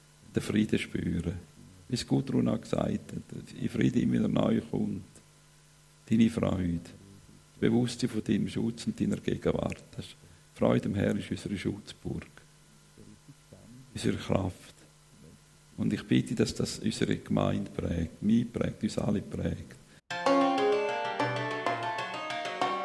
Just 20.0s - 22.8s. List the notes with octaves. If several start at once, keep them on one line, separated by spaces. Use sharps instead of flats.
F3
C#4 F4
C4
G#3
D4
A#3
G3
B2 D4
A3
F#3
A#2 F4
A3
F#3
D#4
A#3
F#3
G3 F#4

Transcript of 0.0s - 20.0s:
den Frieden spüren. Wie es Gudrun auch gesagt hat, in Frieden immer neu kommt. Deine Freude. Das Bewusstsein von deinem Schutz und deiner Gegenwart. Das Freude am Herrn ist unsere Schutzburg. Unsere Kraft. Und ich bitte, dass das unsere Gemeinde prägt, mich prägt, uns alle prägt.